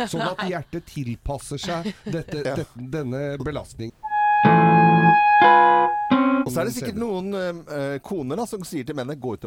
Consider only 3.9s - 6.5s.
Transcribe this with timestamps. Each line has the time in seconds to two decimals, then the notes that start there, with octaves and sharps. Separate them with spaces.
4.06 G#5
4.45 E3 F3 A3
5.42 F4 B4
6.11 C4 C#4